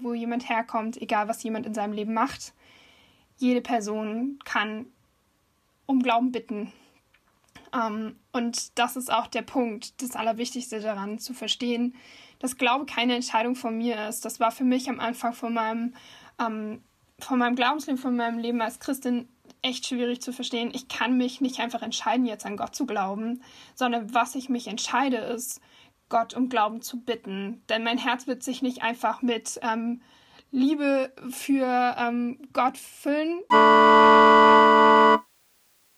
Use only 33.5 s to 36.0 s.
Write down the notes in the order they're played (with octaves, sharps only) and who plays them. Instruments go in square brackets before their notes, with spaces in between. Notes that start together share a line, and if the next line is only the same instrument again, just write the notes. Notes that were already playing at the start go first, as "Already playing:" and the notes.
[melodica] A3 D4 B5